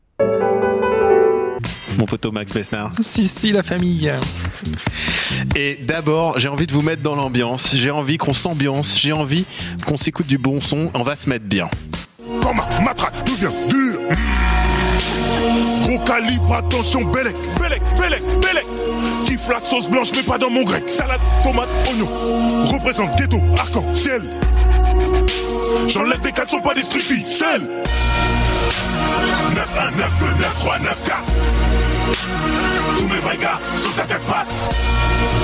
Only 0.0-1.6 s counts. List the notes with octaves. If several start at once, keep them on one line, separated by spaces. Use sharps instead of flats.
A2 G3 A4 C#5
G4 B4
G4 B4
B4
A4
G4
F#4 A4